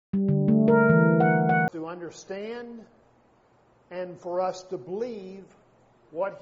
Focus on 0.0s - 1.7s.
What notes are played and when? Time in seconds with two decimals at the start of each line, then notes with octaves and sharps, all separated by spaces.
0.13 G3
0.29 D3
0.48 A3
0.68 A#4
0.89 E3
1.20 F#5
1.49 F#5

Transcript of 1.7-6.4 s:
to understand, and for us to believe what